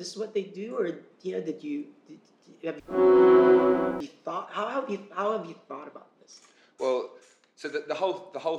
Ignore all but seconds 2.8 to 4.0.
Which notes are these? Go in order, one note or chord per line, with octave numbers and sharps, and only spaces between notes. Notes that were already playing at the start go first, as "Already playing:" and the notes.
E3 F#3 C4 C#4 E4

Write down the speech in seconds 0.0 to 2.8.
this is what they do, or you know, did you did, have